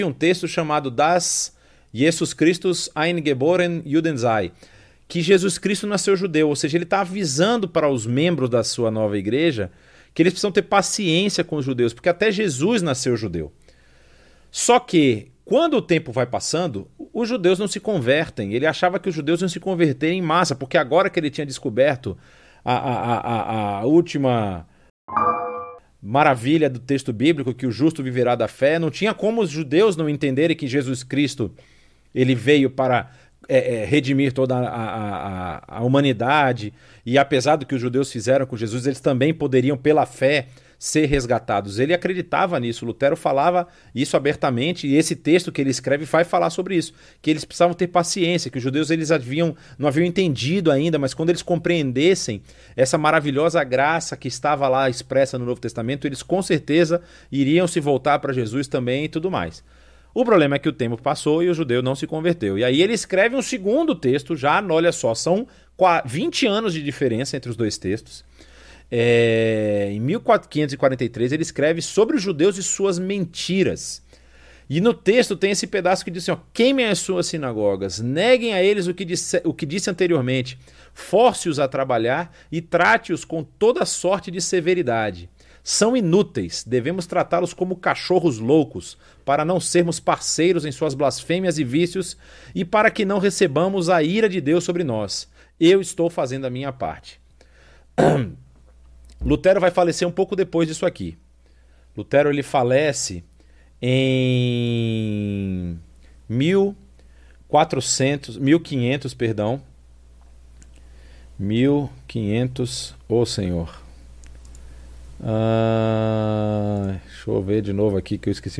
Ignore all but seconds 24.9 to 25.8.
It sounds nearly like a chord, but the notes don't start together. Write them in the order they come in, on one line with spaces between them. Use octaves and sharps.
C6 G#5 D6 B4 F5